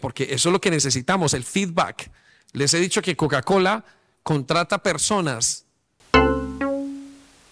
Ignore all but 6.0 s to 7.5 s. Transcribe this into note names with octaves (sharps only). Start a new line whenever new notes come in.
C#2 C4 A4 C6 E6 F#6
C#4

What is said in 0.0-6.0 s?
Porque eso es lo que necesitamos, el feedback. Les he dicho que Coca-Cola contrata personas